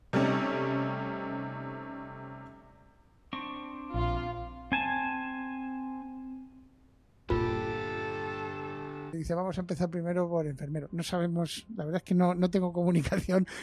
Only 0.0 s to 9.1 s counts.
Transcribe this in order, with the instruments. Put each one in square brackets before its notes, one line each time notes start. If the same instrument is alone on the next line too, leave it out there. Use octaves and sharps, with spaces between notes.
[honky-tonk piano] C3 G3 A3 C4 C#4 D#4
[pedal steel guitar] C4 D4 C#6
[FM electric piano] A#1 [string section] F4
[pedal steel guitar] C4 G#5 A5
[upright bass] G2 A#2 [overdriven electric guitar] D3 G4 [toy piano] F4 [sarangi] A4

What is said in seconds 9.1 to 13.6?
dice, vamos a empezar primero por enfermero. No sabemos, la verdad es que no, no tengo comunicación